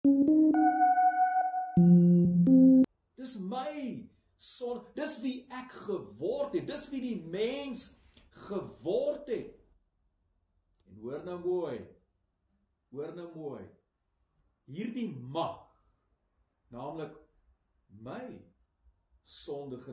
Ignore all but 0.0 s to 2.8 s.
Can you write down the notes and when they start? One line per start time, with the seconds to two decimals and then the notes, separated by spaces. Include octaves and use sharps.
0.05 C#4
0.28 D#4
0.54 F#5
1.77 F3
2.47 C4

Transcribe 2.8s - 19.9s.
Dis my son. Dis wie ek geword het. Dis wie die mens geword het. En hoor nou mooi. Hoor nou mooi. Hierdie mag naamlik my sondige